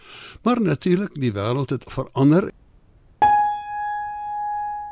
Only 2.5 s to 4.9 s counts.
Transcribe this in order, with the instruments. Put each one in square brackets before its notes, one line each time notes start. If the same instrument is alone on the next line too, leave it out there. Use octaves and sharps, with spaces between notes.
[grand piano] G#5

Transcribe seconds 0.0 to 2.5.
Maar natuurlik die wêreld het verander.